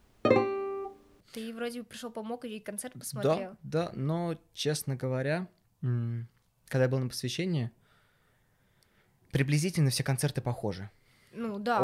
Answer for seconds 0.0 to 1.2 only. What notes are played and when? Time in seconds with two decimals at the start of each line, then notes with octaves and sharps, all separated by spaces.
0.25 D#5
0.30 C5
0.36 G4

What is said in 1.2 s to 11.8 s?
Ты вроде бы пришел помог и концерт посмотрел. Да, да, но, честно говоря, когда я был на посвящении, приблизительно все концерты похожи. Ну да.